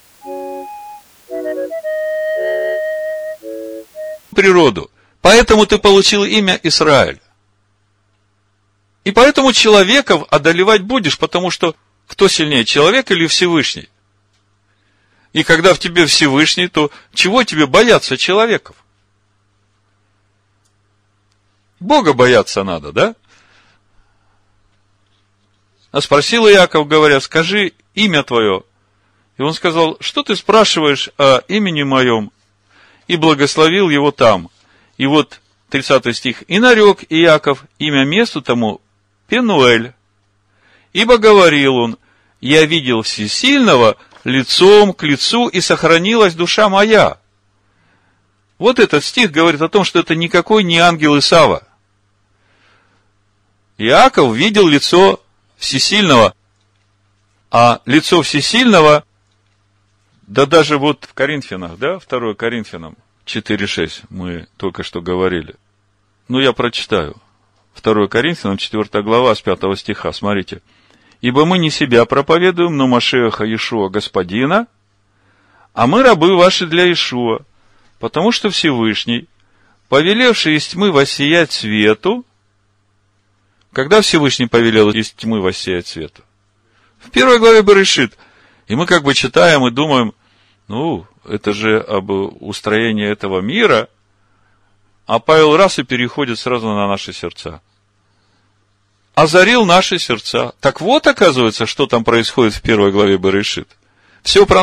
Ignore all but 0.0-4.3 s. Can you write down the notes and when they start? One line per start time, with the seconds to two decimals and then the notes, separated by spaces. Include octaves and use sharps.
0.23 C#4 F#4 C#5 G#5
1.29 D#4 F#4 B4 E5
1.43 D#5
1.56 C#5
1.70 E5
1.83 D#5
2.35 F#4 A4 C#5
3.41 E4 A4 C#5
3.94 D#5